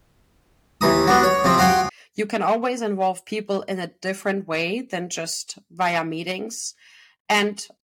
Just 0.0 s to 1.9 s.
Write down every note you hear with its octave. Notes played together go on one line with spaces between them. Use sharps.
D#2 E3 A#5 D#6
B3 D4 F#4
C#5
C3 F3 C4
F#4 F5 G5 G#5 C6